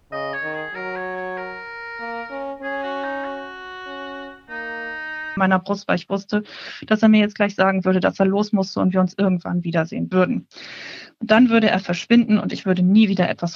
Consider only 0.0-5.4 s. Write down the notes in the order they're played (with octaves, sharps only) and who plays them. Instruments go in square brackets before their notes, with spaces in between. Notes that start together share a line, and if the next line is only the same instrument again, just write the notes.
[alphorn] C#3 [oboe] D#5
[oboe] C#5
[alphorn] D#3
[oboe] G#4
[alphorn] F#3 [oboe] A#4
[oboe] C#5
C#5
A#4
[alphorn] A#3
C#4
[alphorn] C#4 [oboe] G#4
[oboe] F#4
D#4
F#4
[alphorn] C#4
[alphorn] A#3 [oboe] D#4